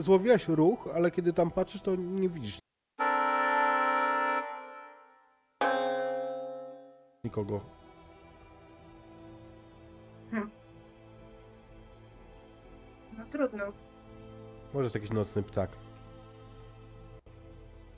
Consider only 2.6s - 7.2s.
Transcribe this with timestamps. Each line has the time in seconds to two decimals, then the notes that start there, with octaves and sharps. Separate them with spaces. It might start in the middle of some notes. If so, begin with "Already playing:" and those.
2.99 C4 D4 A4 A#4
5.61 C#3 C4